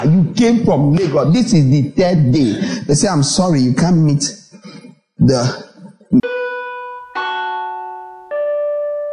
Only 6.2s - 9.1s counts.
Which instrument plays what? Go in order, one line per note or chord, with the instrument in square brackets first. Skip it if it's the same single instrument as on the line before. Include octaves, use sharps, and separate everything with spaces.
[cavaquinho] B4
F#4 A5 C#6
[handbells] D5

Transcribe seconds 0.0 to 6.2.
You came from Lagos. This is the third day. They say, I'm sorry, you can't meet the